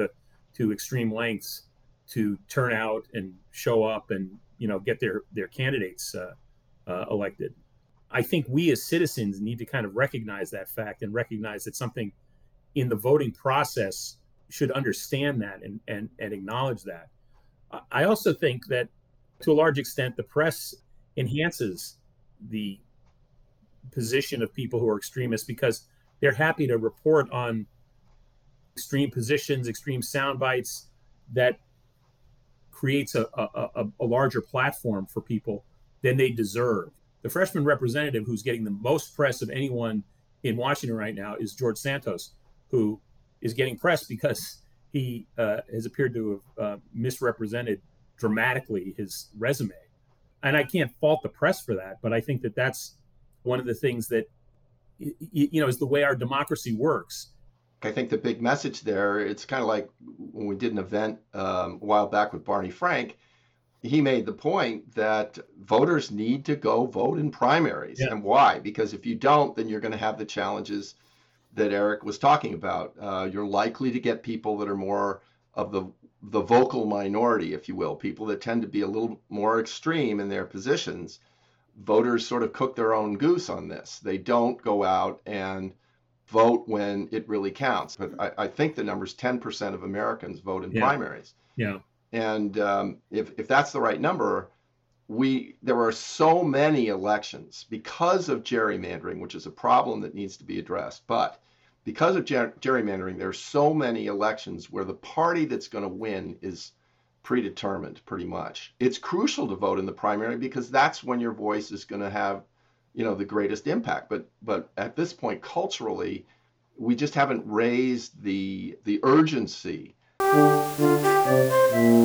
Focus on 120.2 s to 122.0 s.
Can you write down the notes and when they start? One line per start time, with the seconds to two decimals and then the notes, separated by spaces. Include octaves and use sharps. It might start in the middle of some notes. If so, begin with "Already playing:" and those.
Already playing: G4
120.33 D3
120.79 D3 F4
121.03 G4
121.25 C3 D5
121.49 C5
121.72 A#2 E5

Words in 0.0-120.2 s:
to to extreme lengths to turn out and show up and you know get their their candidates uh, uh, elected. I think we as citizens need to kind of recognize that fact and recognize that something in the voting process should understand that and and, and acknowledge that. I also think that to a large extent the press enhances the position of people who are extremists because they're happy to report on extreme positions, extreme sound bites that creates a, a, a, larger platform for people than they deserve. The freshman representative who's getting the most press of anyone in Washington right now is George Santos, who is getting press because he uh, has appeared to have uh, misrepresented dramatically his resume. And I can't fault the press for that, but I think that that's one of the things that, you know, is the way our democracy works I think the big message there, it's kind of like when we did an event um, a while back with Barney Frank, he made the point that voters need to go vote in primaries. Yeah. And why? Because if you don't, then you're going to have the challenges that Erik was talking about. Uh, you're likely to get people that are more of the the vocal minority, if you will, people that tend to be a little more extreme in their positions. Voters sort of cook their own goose on this. They don't go out and vote when it really counts. But I, I think the number is 10% of Americans vote in yeah. primaries. Yeah. And um, if, if that's the right number, we there are so many elections because of gerrymandering, which is a problem that needs to be addressed. But because of ger- gerrymandering, there are so many elections where the party that's going to win is predetermined pretty much. It's crucial to vote in the primary because that's when your voice is going to have you know the greatest impact. But but at this point culturally we just haven't raised the the urgency